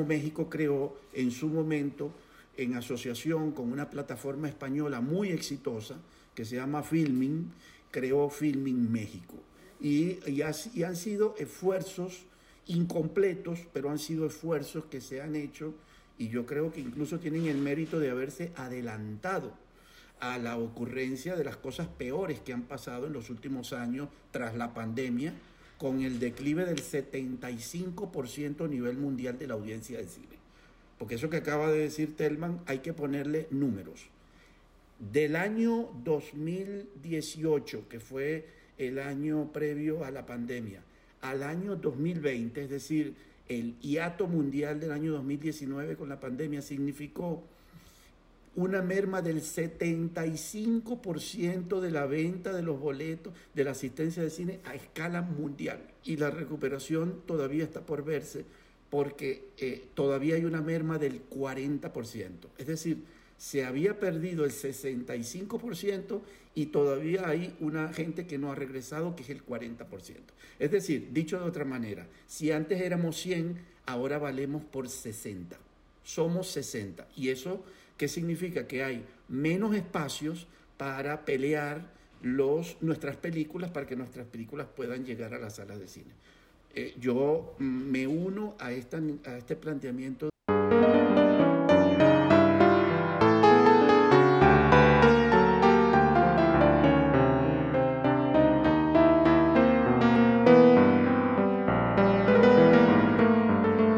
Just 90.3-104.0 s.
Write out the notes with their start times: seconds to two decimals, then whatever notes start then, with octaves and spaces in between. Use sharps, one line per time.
90.48 G2 G#4
90.71 A#3 A#4
90.79 B3 D#5
90.94 D4 D5
91.10 G3
91.17 D4 D5
91.39 E3 C#4 C#5
91.69 F#2 D4 D5
92.00 C#3 D#4 D#5
92.30 G2 E4 E5
92.60 G3 F4 F5
92.90 E3
93.21 A2 A4 A5
93.43 G#4 G#5
93.51 B3
93.66 A4 A5
93.81 D4
93.89 G#4 G#5
94.11 C#3 F#4 F#5
94.41 D2 G4 G5
94.72 D2 B4 B5
95.02 A#3 A#4 A#5
95.32 F#3 A4 A5
95.62 A#3 G4 G5
95.93 D2 G4 G5
96.15 F4 F5
96.23 F3
96.38 E4 E5
96.54 D2
96.61 D4 D5
96.83 D#3 C#4 C#5
97.14 C3
97.44 D#3
97.74 C3 C4 C5
98.04 C3 D4 D5
98.34 C#2 D#4 D#5
98.64 D#2 D#4 D#5
98.95 D#2 E4 E5
99.25 D#2 E4 E5
99.55 A#3 C4 C5
99.86 B2
100.01 A#3 A#4
100.16 A#3
100.46 E3 B3 B4
100.77 G2
101.06 C4
101.38 G3
101.68 A#1
101.97 G3
102.28 G#3 B4
102.35 A#4
102.43 B3 B4
102.57 E3
102.73 A#3 A#4
102.88 G#2
103.19 A3 A#3 A#4
103.49 G2
103.64 A4
103.79 A3